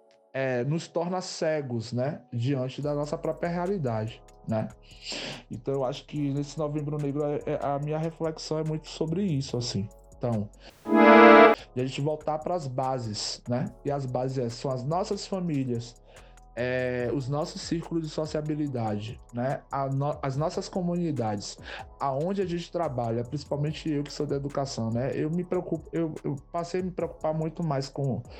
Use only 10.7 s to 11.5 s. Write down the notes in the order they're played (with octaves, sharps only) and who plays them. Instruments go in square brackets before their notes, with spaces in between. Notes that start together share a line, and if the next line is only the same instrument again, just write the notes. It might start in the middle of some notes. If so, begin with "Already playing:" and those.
[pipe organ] A3 A#3 D4 E4 G#4